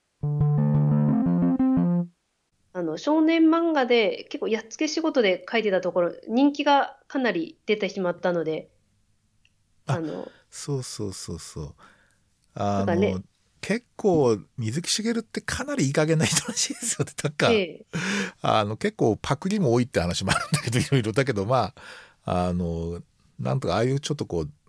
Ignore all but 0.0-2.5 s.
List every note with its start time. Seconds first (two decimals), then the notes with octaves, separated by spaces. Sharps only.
0.23 D3
0.40 D3
0.58 A3
0.74 D3
0.91 A3
1.08 C4
1.26 F3
1.42 C4
1.59 C4
1.77 F3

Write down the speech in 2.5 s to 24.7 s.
あの、少年漫画で結構やっつけ仕事で書いてたところ、人気がかなり出てしまったので、ああの、そうそうそうそう。あの、ね結構、水木しげるってかなりいい加減な人らしいですよね。なんか、ええ、あの、結構パクリも多いって話もあるんだけど、いろいろ。だけど、まあ、あの、なんとか、ああいうちょっとこう、